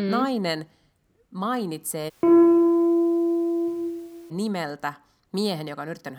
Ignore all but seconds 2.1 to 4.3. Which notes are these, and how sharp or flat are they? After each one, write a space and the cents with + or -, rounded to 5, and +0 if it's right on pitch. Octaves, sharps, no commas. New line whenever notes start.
E4 +45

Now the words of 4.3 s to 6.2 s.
nimeltä miehen, joka on yrittänyt